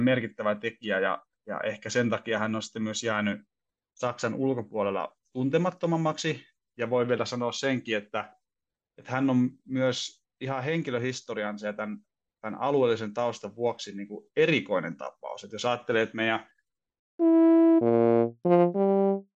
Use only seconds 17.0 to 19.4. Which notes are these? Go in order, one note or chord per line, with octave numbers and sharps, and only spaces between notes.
E4
A#2
F3
G3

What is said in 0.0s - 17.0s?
merkittävä tekijä ja, ja ehkä sen takia hän on sitten myös jäänyt Saksan ulkopuolella tuntemattomammaksi ja voi vielä sanoa senkin, että, että hän on myös ihan henkilöhistoriansa ja tämän, tämän alueellisen taustan vuoksi niin kuin erikoinen tapaus. Että jos ajattelee, että meidän